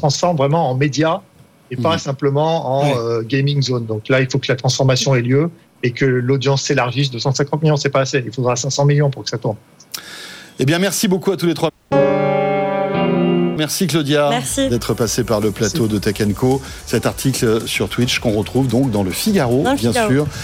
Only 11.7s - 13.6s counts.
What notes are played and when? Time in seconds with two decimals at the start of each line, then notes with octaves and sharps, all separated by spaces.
11.92 D3 G3 C#4 G#4 C#5
12.94 F3 B3 F4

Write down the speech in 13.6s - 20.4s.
Merci Claudia d'être passé par le plateau de Tech Co. Cet article sur Twitch qu'on retrouve donc dans le Figaro, bien sûr,